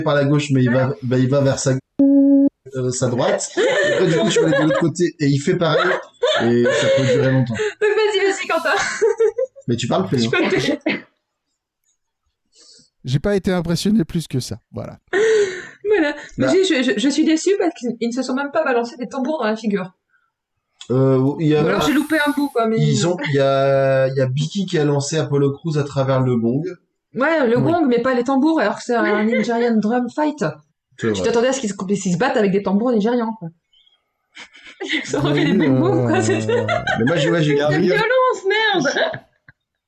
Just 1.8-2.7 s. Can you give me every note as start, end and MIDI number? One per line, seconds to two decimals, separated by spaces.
1.99 2.47 61